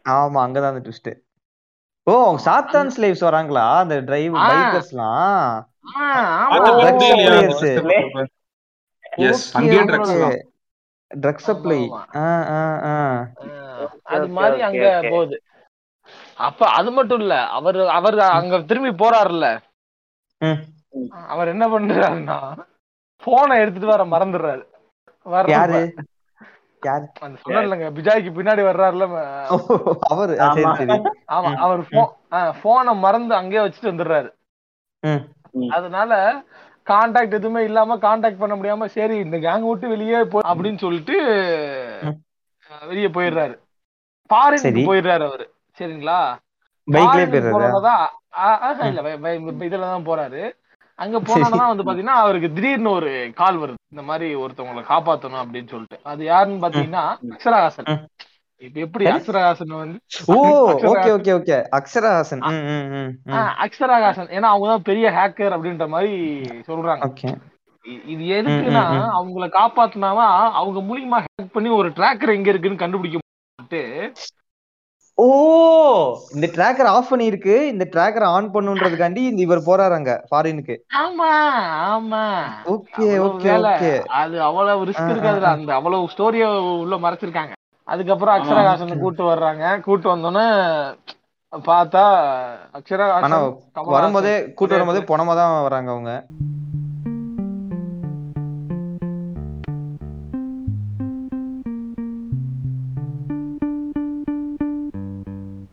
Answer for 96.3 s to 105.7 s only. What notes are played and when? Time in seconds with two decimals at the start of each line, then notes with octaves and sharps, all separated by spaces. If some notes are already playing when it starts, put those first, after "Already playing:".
Already playing: D#3
96.40 D3
96.73 D3
97.06 A#3
97.38 G3
97.71 F3
98.03 D3
98.36 D3
98.70 F3
99.02 F3
99.36 D2
99.68 D3
100.01 D2
100.34 C4
100.67 G#2
101.00 C4
101.32 C4
101.66 A#3
101.98 A#3
102.32 C3
102.64 C3
102.97 D3
103.30 D4
103.62 D4
103.96 D4
104.28 D4
104.61 D4
104.94 G2
105.27 G2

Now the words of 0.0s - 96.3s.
ஆமா அங்கதான் அந்த ட்விஸ்ட் ஓ சாத்தான் ஸ்லேவ்ஸ் வராங்களா? அந்த டிரைவ். பைக்கர்ஸ்லாம் ட்ரக் சப்ளை ஆமா. ஆ ஆ, அது மாதிரி அங்க. போகுது. அப்ப அது மட்டும் இல்ல அவர் அவர் அங்க திரும்பி போறாருல்ல. ம். அவர் என்ன பண்றாருன்னா போனை எடுத்துட்டு வர மறந்துடுறாரு. சொன்னேன்லங்க பிஜாய்க்கு பின்னாடி வர்றாருல அவரு. ஆமா. அவர் போனை மறந்து அங்கேயே வச்சுட்டு வந்துடுறாரு. ம். அதனால கான்டாக்ட் எதுவுமே இல்லாம கான்டாக்ட் பண்ண முடியாம சரி இந்த கேங் விட்டு வெளியே போ அப்படின்னு சொல்லிட்டு வெளியே போயிடுறாரு. ஃபாரினுக்கு சரி. போயிடுறாரு அவரு. சரிங்களா? பைக்லயே போயிடுறாரு? இல்ல இதுல தான் போறாரு. அங்க போனோம்னா வந்து பாத்தீங்கன்னா அவருக்கு திடீர்னு ஒரு கால் வருது. இந்த மாதிரி ஒருத்தவங்களை காப்பாத்தணும் அப்படின்னு சொல்லிட்டு. அது யாருன்னு பாத்தீங்கன்னா அக்ஷராஹாசன். ம். எப்படி. அக்ஷராஹாசன் வந்து ஓ okay okay okay Akshara Haasan. Akshara Haasan. ஏன்னா அவங்கதான் பெரிய ஹேக்கர் அப்படின்ற மாதிரி சொல்றாங்க. இது எதுக்குன்னா. அவங்கள காப்பாத்தினாதான் அவங்க மூலியமா ஹேக் பண்ணி ஒரு ட்ராக்கர் எங்க இருக்குன்னு கண்டுபிடிக்க ஓ இந்த ட்ராக்கர் ஆஃப் பண்ணி இருக்கு இந்த ட்ராக்கர் ஆன் பண்ணுன்றதுக்காண்டி இந்த இவர் போறாராங்க ஃபாரினுக்கு ஆமா ஆமா. Okay okay okay. அது அவ்வளவு ரிஸ்க் இருக்காதுல. அந்த அவ்வளவு ஸ்டோரிய உள்ள மறைச்சிருக்காங்க. அதுக்கப்புறம். அக்ஷராகாசனை கூட்டு வர்றாங்க. கூட்டு வந்தோன்னே பார்த்தா அக்ஷராகாசன் வரும்போதே கூட்டு வரும்போதே இடத்துல பணமா தான் வராங்க அவங்க